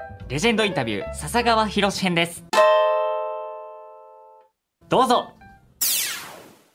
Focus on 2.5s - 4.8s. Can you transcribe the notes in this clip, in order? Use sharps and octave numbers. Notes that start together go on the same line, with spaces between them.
A4 C5 D#5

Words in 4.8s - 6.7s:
どうぞ